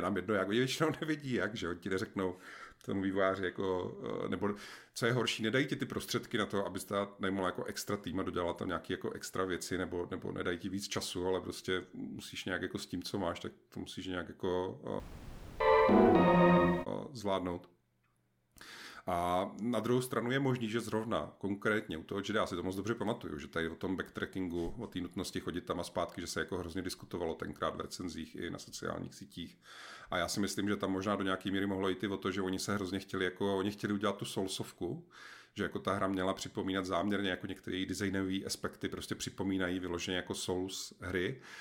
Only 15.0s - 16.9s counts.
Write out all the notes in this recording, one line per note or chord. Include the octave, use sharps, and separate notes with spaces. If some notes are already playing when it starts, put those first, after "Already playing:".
A4 C5 D5 B5
G2 G#3 A#3 B3 E4 F#4
F2 F3 C4 C#5 D#5 A#5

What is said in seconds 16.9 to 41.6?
uh, zvládnout. A na druhou stranu je možný, že zrovna konkrétně u toho Jedi, já si to moc dobře pamatuju, že tady o tom backtrackingu, o té nutnosti chodit tam a zpátky, že se jako hrozně diskutovalo tenkrát v recenzích i na sociálních sítích. A já si myslím, že tam možná do nějaké míry mohlo jít i o to, že oni se hrozně chtěli, jako oni chtěli udělat tu soulsovku, že jako ta hra měla připomínat záměrně jako některé její designové aspekty prostě připomínají vyloženě jako Souls hry.